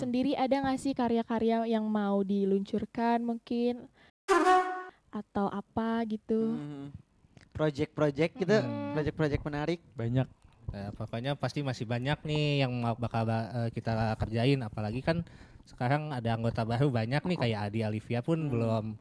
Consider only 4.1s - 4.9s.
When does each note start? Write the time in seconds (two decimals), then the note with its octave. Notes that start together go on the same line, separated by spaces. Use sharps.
4.29 G4
4.34 F4
4.39 D#4
4.44 F#4